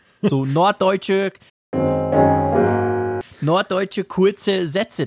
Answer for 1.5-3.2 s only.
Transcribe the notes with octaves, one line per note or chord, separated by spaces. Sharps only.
F#2 D#3 G#3 C4
F#2 D#3 G#3 C#4
G#2 F#3 A#3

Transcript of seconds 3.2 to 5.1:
norddeutsche kurze Sätze.